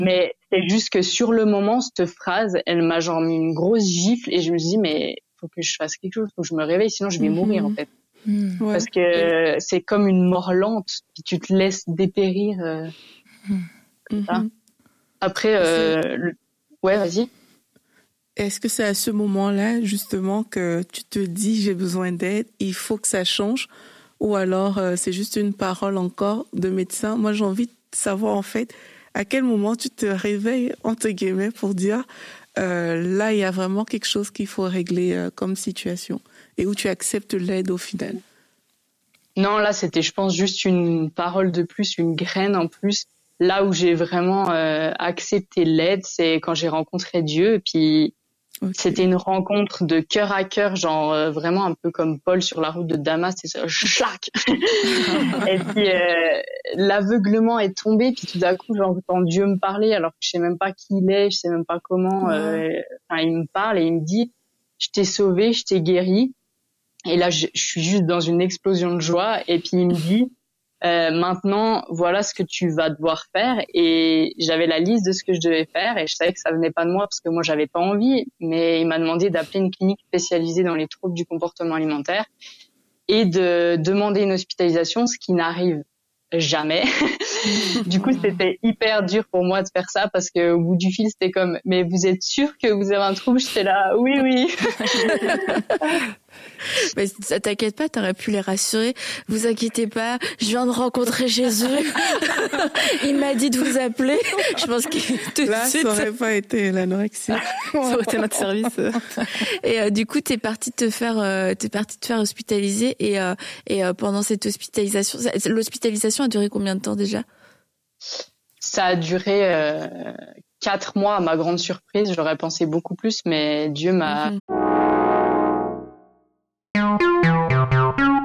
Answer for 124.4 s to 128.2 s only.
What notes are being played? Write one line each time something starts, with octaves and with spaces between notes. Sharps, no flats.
B1 G#3 D#4 F4 F#4
G#3
F4
E3
C3
C3
C#4